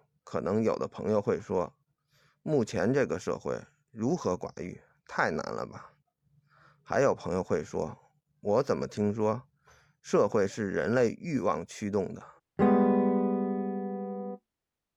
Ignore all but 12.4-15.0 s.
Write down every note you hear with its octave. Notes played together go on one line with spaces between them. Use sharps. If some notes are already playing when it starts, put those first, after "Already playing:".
G3 G#3 B3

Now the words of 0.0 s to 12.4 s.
可能有的朋友会说：“目前这个社会如何寡欲？太难了吧？”还有朋友会说：“我怎么听说社会是人类欲望驱动的？